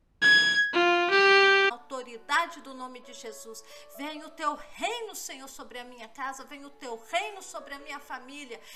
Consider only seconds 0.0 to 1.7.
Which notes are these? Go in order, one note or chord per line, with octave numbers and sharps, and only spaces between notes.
G#6
F4
G4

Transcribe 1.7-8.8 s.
autoridade do nome de Jesus. Vem o teu reino, Senhor, sobre a minha casa, vem o teu reino sobre a minha família,